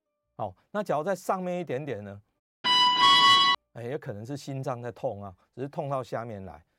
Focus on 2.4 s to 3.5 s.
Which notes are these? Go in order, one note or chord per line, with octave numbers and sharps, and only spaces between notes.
B5
B5 C#6